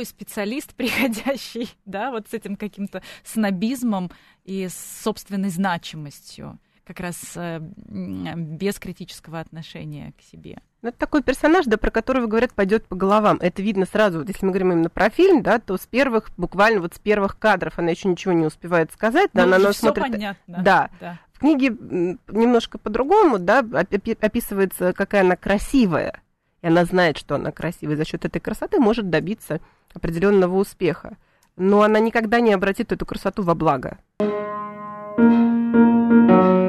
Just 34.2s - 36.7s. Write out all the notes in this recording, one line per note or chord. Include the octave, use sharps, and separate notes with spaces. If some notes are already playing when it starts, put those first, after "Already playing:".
Already playing: G#3
A#3
A#3
A#3
F#3